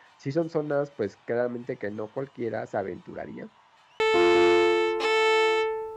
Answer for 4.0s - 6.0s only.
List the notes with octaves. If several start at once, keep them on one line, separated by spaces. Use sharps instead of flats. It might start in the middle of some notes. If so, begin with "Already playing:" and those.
Already playing: A4
F4
F4
A4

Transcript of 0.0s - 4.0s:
si son zonas, pues claramente que no cualquiera se aventuraría.